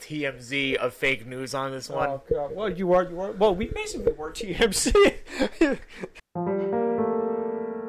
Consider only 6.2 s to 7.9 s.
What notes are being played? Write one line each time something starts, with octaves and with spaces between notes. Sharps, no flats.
F3
G3
A#3
A3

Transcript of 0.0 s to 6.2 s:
TMZ of fake news on this one. Oh god! Well, you are. You are. Well, we basically were TMZ.